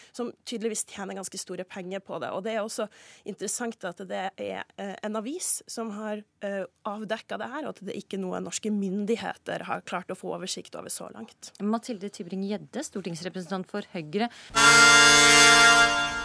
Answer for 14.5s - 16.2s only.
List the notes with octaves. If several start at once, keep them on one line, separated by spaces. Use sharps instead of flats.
D3 A#3 F5